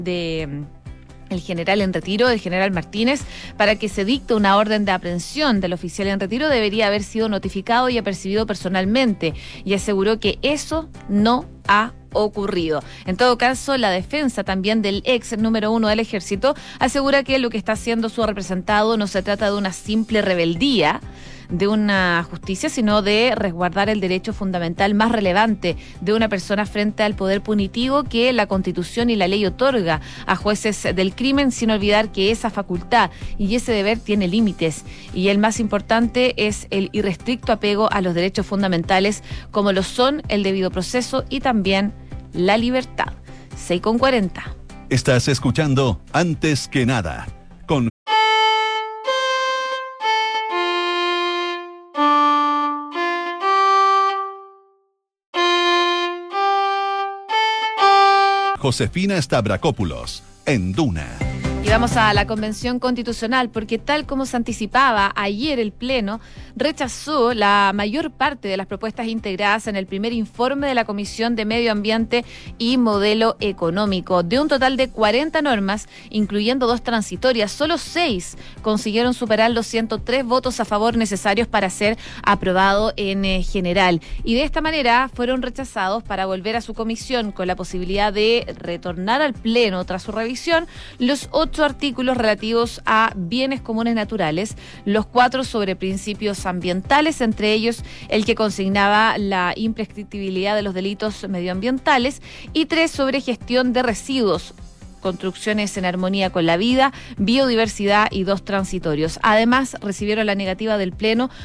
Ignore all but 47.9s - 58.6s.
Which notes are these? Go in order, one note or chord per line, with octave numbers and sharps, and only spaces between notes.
A4
C5
A4
F4
D4
F4
G4
F4
G4
A4
G4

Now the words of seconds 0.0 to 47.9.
de mm, el general en retiro, el general Martínez, para que se dicte una orden de aprehensión del oficial en retiro debería haber sido notificado y apercibido personalmente y aseguró que eso no ha ocurrido. En todo caso, la defensa también del ex número uno del ejército asegura que lo que está haciendo su representado no se trata de una simple rebeldía, de una justicia, sino de resguardar el derecho fundamental más relevante de una persona frente al poder punitivo que la Constitución y la ley otorga a jueces del crimen, sin olvidar que esa facultad y ese deber tiene límites. Y el más importante es el irrestricto apego a los derechos fundamentales, como lo son el debido proceso y también la libertad. 6 con 40. Estás escuchando Antes que nada con